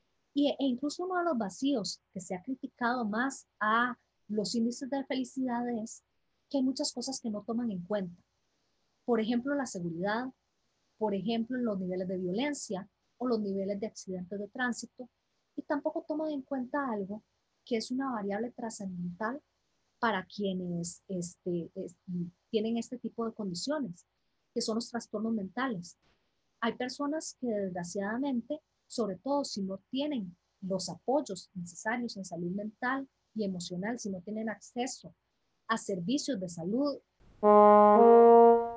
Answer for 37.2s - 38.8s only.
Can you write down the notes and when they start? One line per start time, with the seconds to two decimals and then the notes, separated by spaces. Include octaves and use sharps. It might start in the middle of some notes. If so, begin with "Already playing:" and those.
37.44 G#3
37.97 A#3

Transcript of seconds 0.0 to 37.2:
Y, e incluso uno de los vacíos que se ha criticado más a los índices de felicidad es que hay muchas cosas que no toman en cuenta. Por ejemplo, la seguridad, por ejemplo, los niveles de violencia o los niveles de accidentes de tránsito, y tampoco toman en cuenta algo que es una variable trascendental para quienes este, tienen este tipo de condiciones, que son los trastornos mentales. Hay personas que desgraciadamente, sobre todo si no tienen los apoyos necesarios en salud mental y emocional, si no tienen acceso a servicios de salud